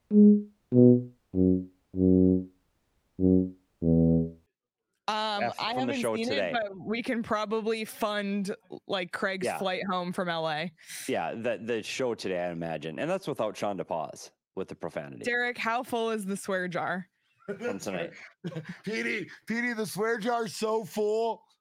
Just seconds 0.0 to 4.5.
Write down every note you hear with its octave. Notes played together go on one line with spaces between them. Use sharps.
G#3
B2
F#2
F#2
F#2
E2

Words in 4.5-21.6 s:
Um, F I from the haven't show seen today. it, but we can probably fund like Craig's Yeah. flight home from LA. Yeah, the the show today, I imagine, and that's without Sean DePaz with the profanity Derek, how full is the swear jar? from tonight. Petey, Petey, the swear jar's so full.